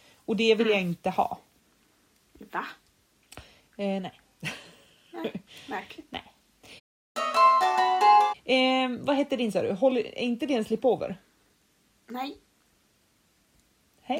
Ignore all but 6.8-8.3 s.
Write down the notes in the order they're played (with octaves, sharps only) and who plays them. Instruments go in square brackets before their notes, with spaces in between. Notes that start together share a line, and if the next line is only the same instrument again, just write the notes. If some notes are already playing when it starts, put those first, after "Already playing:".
[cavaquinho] C#5 D#5 E5
E5 C6
F#4 A5 D6
F#4 B5
G#4 C5
D6